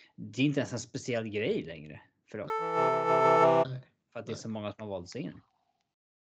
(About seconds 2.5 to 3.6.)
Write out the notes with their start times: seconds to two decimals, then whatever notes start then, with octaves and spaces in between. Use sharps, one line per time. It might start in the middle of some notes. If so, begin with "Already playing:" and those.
Already playing: A4
2.60 E3
2.76 C3
2.92 E3
3.08 C3
3.24 E3
3.40 C3